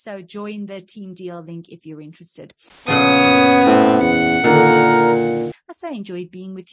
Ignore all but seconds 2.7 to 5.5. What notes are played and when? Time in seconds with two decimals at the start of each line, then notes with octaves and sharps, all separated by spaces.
2.88 A#2 C#3 F3 B3 C#5 D#6
3.24 F#2
3.66 A2 C4
4.01 E2 F#5
4.44 A#2 D3 D#3 A#3 A#4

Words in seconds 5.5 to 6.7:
I so enjoyed being with